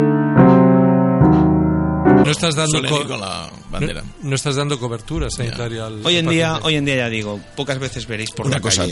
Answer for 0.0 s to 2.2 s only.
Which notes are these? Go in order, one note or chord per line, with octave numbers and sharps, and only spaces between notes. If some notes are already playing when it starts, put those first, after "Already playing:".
Already playing: D3 A3 D#4
C3 F#3 C4
D#2 D#3 F#3
C3 G3 D4 F#4